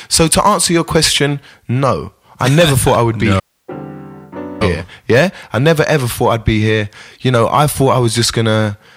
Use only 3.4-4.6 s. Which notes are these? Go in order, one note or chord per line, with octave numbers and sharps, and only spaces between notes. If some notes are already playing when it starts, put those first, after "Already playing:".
E2 D3 G3 C4
F#2 F#3 B3 D4